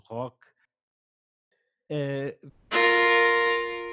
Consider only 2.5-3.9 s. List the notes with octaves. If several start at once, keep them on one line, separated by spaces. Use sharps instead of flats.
F4 A#4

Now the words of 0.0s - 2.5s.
rock, uh,